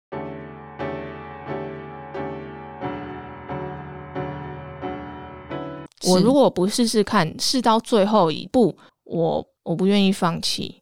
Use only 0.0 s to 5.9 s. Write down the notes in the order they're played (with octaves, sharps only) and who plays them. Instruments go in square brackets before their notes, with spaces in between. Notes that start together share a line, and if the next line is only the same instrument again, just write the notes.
[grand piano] E2 D3 A3 C#4 G4
E2 D3 A3 C#4 G4
E2 D3 A3 C#4 G4
E2 D3 A3 C#4 G4
E1 D2 D3 F#3
E1 D2 D3 F#3
E1 D2 D3 F#3
E1 D2 D3 F#3
D3 F#3 C#4 E4 B4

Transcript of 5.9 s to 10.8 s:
我如果不试试看，试到最后一步，我我不愿意放弃。